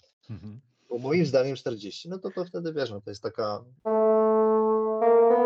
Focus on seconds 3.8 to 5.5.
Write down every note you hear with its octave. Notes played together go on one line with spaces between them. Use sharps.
A3
A#3
B3